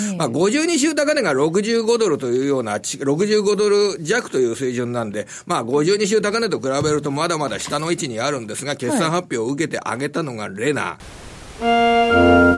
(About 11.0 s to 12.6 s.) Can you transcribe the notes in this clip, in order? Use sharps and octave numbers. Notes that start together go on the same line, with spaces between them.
A#3 F5
F2 F6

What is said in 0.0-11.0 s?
まあ、52週高値が65ドルというような、65ドル弱という水準なんで、まあ、52週高値と比べるとまだまだ下の位置にあるんですが、決算発表を受けて上げたのがレナ。